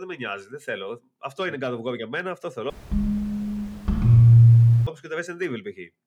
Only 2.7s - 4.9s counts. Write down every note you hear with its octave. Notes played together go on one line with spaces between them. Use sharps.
G#3
G#3 A3
A#2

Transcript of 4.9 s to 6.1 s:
Όπως και το Resident Evil π.χ.